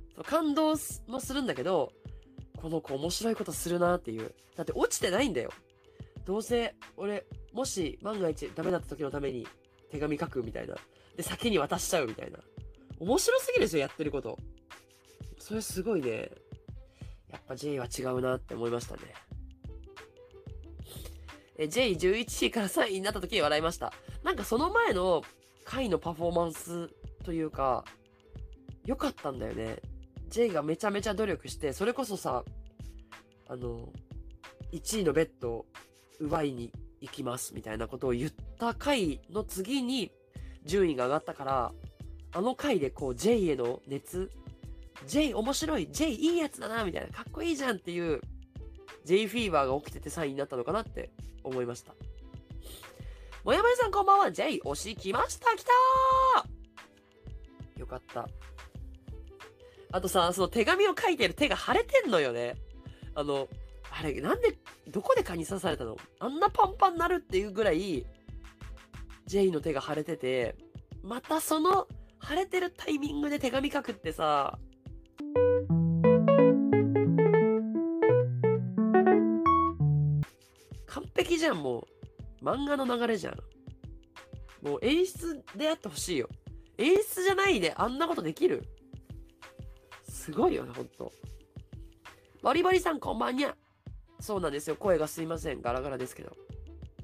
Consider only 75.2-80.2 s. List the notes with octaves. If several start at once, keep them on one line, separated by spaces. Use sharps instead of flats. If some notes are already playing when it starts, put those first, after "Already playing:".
Already playing: D4
F#2 B4
E3
A3 B4
C#5
C#4 B4
A2 G#4
G#4
E3
A4
G#4
A4
A3
E4
A4
B2 B4
F#3 A4
A3
F#4
F#4
E4 G#4
E2 C#6
D3